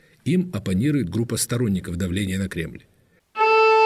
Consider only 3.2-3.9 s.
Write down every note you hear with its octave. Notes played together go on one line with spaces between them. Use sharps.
A4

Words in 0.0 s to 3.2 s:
Им оппонирует группа сторонников давления на Кремль.